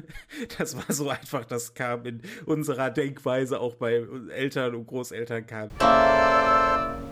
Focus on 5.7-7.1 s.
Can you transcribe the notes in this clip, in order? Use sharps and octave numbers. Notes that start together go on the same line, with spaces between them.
C#3 A#3 E4 A4 C5 D5 E6